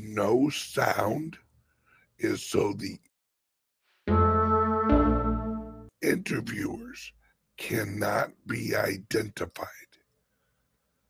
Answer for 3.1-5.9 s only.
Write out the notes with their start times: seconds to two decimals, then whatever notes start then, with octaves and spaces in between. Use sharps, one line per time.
4.08 F2 G#3 A3
4.89 A#1 D4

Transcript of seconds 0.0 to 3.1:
no sound is so the